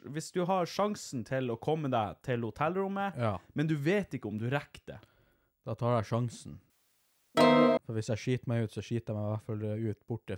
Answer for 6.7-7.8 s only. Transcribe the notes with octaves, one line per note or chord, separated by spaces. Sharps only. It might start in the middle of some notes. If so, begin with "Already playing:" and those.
D#3 A#3 B3 D#4 C5 E5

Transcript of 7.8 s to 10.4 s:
For hvis jeg skiter meg ut, så skiter jeg meg i hvert fall ut borte